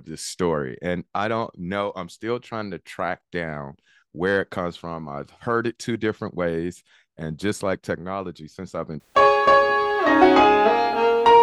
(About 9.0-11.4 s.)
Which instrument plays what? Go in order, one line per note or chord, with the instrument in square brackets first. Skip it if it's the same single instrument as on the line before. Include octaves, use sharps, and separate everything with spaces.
[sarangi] G#4 [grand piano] C#5
[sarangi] G#4 [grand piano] C#5
[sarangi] C#4 [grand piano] D#4 D#5
[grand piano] F#4 F#5
[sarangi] G#3 [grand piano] G#4 G#5
[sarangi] A#3
A#3
[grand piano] A#4 A#5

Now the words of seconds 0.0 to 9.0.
this story. And I don't know, I'm still trying to track down where it comes from. I've heard it two different ways. And just like technology, since I've been